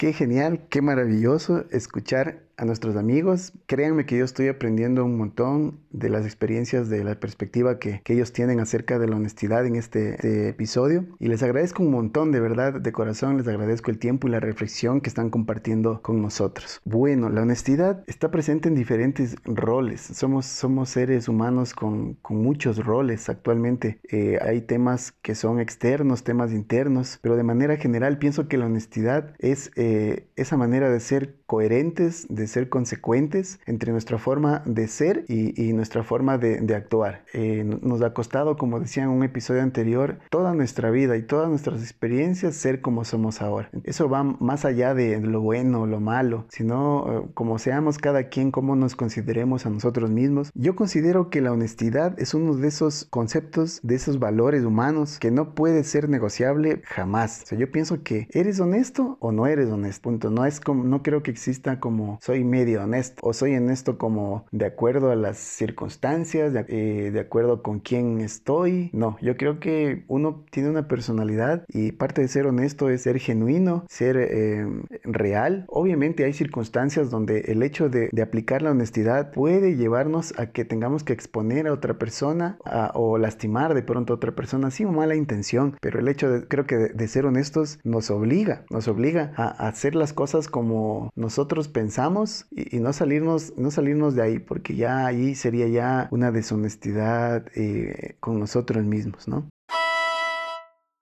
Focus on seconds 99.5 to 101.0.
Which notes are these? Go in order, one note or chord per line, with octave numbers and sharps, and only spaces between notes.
E5 B5